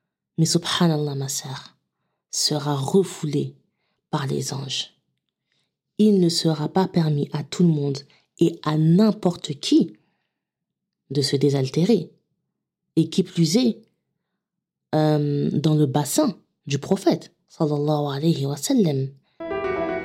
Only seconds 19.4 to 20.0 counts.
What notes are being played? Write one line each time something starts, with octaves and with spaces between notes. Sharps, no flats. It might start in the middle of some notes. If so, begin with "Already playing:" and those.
Already playing: E4
G4
F#4
E4
F#4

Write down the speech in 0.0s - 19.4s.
mais subhanallah, ma sœur, sera refoulée par les anges. Il ne sera pas permis à tout le monde et à n'importe qui de se désaltérer. Et qui plus est, euh, dans le bassin du prophète, sallallahu alayhi wa sallam.